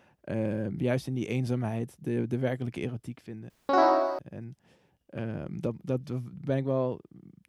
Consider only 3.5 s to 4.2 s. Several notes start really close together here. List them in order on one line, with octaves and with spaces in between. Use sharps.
C#4 F#4 E4 D#4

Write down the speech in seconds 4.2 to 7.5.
En ehm, dat, dat ben ik wel,